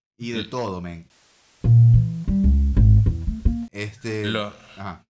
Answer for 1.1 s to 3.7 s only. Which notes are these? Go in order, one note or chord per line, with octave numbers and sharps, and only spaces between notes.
A#2
E3
G3
C#2
G#1
E2
A3
A#3